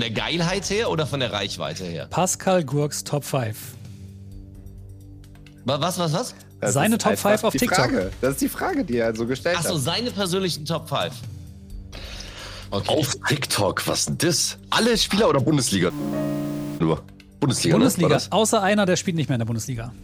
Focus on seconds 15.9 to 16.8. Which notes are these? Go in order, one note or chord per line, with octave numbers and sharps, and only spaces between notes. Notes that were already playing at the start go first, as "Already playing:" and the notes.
Already playing: D3
F3 G#3 C#4
D3 C#5 D#5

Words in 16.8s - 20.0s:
nur? Bundesliga, ne? Bundesliga, das? außer einer, der spielt nicht mehr in der Bundesliga.